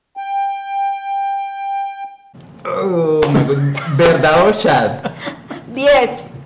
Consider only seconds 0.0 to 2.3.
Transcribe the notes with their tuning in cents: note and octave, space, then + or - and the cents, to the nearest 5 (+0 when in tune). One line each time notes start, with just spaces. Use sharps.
G5 +15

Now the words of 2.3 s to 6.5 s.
Oh, my God. ¿Verdad o chat? 10,